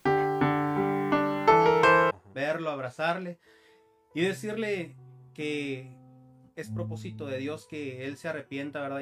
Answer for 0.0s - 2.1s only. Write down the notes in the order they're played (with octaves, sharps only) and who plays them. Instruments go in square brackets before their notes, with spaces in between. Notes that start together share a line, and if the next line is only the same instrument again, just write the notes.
[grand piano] D3 G4
D3
G3
D4
E3 A4
A#4
E3 C5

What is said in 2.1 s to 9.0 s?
Verlo, abrazarle y decirle que es propósito de Dios que él se arrepienta, ¿verdad?